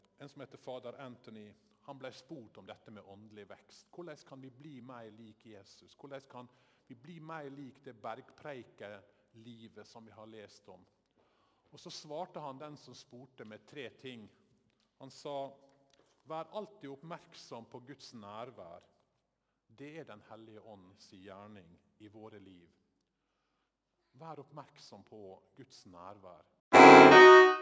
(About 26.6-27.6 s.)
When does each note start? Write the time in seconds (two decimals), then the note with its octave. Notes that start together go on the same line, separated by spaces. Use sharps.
26.74 F#2 D3 G#3 C4 C#4 E4
27.12 D#4 F#4